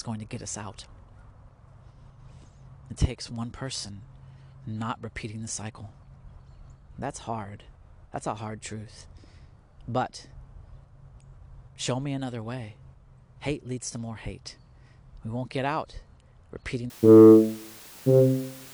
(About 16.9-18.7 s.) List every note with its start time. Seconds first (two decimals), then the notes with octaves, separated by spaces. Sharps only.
17.03 A2
18.06 C3